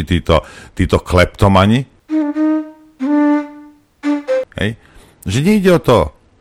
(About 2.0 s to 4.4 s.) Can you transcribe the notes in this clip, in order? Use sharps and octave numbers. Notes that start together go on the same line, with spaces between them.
D#4
D4
D#4
C4
D4
D4
C5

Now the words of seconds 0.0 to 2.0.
títo, títo kleptomani.